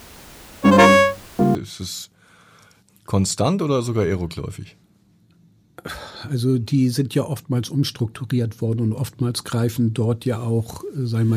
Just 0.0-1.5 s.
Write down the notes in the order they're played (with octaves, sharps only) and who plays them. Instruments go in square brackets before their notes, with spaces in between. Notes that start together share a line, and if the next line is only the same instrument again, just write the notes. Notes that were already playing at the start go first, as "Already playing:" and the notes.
[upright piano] G2 G3 C#4 [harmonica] C#5
[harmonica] C5
F4 A#4 C#5
[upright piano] C#3 G3 A#3 F4